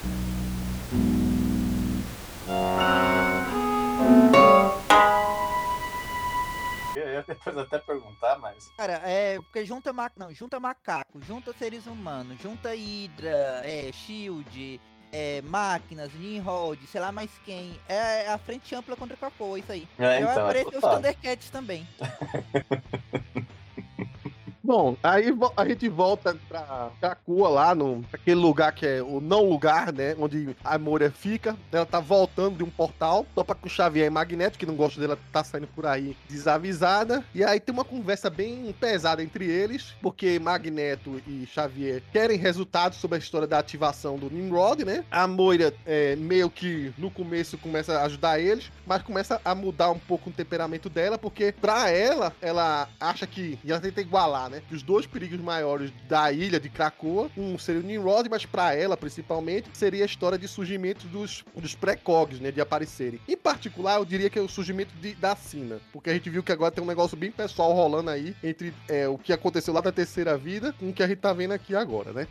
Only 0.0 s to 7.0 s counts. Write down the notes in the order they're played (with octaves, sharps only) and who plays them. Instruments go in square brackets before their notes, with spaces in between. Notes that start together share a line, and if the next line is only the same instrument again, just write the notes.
[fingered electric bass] B1
B1 G#2 B2
[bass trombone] F#2 [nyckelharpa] F5
[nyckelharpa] C4 F#5 [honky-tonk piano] E6 F7
[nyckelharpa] B3 G#4
[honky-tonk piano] B2 C4 [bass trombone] A3
[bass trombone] G3 [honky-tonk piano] A3 [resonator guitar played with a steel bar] C#5 [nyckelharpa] F5 D#6
[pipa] G#3 [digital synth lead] B5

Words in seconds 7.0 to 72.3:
Eu ia depois até perguntar, mas. Cara, é. Porque junta, ma... não, junta macaco, junta seres humanos, junta Hydra, é, Shield, é, máquinas, Nimrod, sei lá mais quem. É a frente ampla contra Krakoa, isso aí. É, então, apareceu os Thundercats também. Bom, aí a gente volta pra Krakoa lá, no, aquele lugar que é o não lugar, né? Onde a Moria fica. Ela tá voltando de um portal. Topa com o Xavier e Magneto, que não gosta dela, tá saindo por aí desavisada. E aí tem uma conversa bem pesada entre eles, porque Magneto e Xavier querem resultados sobre a história da ativação do Nimrod, né? A Moira é, meio que no começo começa a ajudar eles, mas começa a mudar um pouco o temperamento dela, porque pra ela, ela acha que, ela tenta igualar, né? Que os dois perigos maiores da ilha de Krakoa, um seria o Nimrod, mas pra ela, principalmente, seria a história de surgimento dos, dos pré-cogs, né? De aparecerem. Em particular, eu diria que é o surgimento de- da Sina, porque a gente viu que agora tem um negócio bem pessoal rolando aí entre é, o que aconteceu lá da terceira vida com o que a gente tá vendo aqui agora, né?